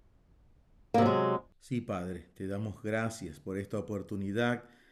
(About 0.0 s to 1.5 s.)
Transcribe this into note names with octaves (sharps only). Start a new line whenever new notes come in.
C3 F#3 G#3 A#3